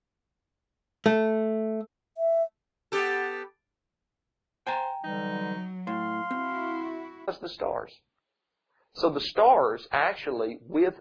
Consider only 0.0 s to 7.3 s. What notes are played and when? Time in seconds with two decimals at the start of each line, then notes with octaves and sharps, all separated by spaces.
1.06 A3
2.17 E5
2.92 B3 G4 A4
4.67 C5 G5 G#5 A#5
5.04 D3 E3 F#3 G3 D#4
5.87 A2 F5 C6
6.31 C4 E4 F#4